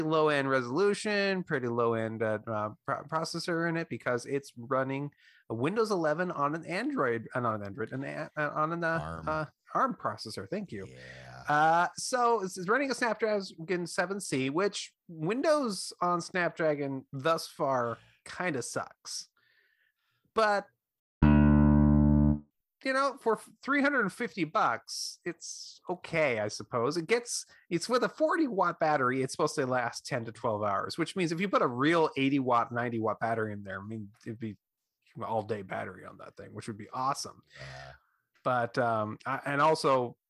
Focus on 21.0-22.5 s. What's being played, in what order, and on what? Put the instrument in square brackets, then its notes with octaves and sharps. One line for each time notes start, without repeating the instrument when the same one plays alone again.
[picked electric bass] D2